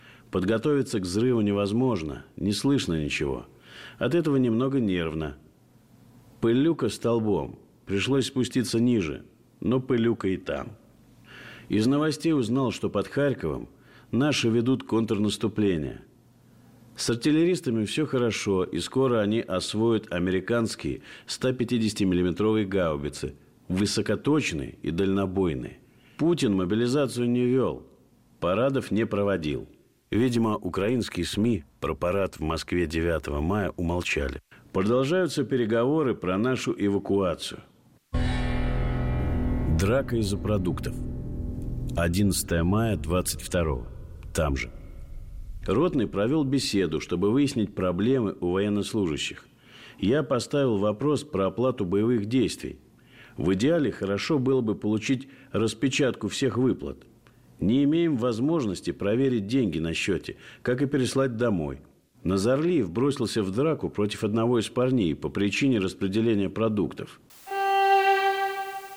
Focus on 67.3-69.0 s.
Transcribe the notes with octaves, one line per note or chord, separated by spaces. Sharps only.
G4